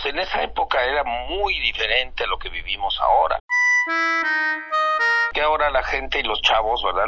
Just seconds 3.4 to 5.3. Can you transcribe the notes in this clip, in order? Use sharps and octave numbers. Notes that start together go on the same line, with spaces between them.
B5
E4
D#4
D#5
A#4